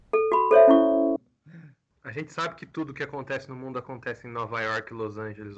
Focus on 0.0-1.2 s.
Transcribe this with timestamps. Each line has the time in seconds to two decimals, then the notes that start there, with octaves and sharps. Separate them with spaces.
0.13 A4
0.32 F#4 B5
0.51 A4 C5 C#5 E5
0.67 C#4 E4 C#6